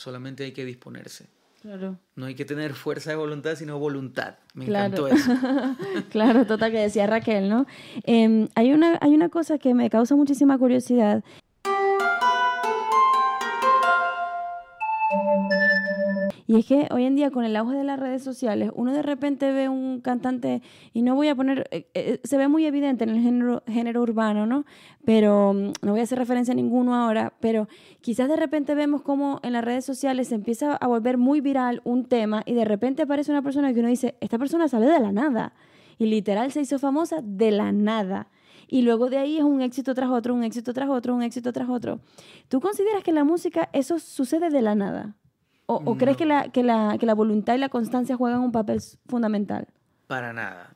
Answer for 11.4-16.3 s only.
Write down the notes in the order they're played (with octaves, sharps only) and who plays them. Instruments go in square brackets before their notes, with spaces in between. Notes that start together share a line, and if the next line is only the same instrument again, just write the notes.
[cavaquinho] G4
F5
B4
A4
C6
G5
A#4
C5
F5
[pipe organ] A5
G3
A6
G3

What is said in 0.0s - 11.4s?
solamente hay que disponerse. Claro. No hay que tener fuerza de voluntad, sino voluntad. Me claro. encantó eso. claro, total, que decía Raquel, ¿no? Eh, hay, una, hay una cosa que me causa muchísima curiosidad